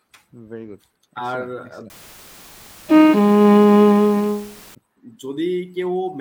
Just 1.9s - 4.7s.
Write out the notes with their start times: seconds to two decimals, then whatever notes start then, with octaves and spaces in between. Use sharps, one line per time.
2.90 D#4
3.18 G#3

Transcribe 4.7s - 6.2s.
যদি কেউ